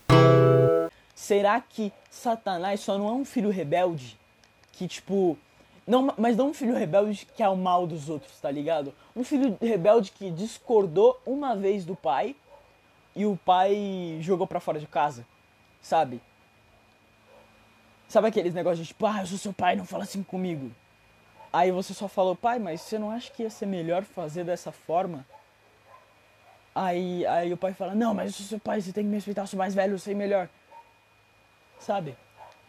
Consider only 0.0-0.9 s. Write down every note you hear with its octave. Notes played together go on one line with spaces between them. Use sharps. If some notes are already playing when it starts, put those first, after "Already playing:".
C3 E3 E4 G#4 B4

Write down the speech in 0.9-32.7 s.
Será que Satanás só não é um filho rebelde? Que tipo. Não, mas não um filho rebelde que é o mal dos outros, tá ligado? Um filho rebelde que discordou uma vez do pai e o pai jogou pra fora de casa, sabe? Sabe aqueles negócios de tipo, ah, eu sou seu pai, não fala assim comigo. Aí você só falou, pai, mas você não acha que ia ser melhor fazer dessa forma? Aí, aí o pai fala, não, mas eu sou seu pai, você tem que me respeitar, eu sou mais velho, eu sei melhor. Sabe?